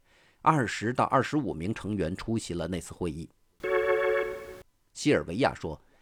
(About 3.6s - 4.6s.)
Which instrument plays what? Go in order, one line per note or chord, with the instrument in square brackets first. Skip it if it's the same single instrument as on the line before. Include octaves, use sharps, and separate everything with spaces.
[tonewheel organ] F#4 A4 C#5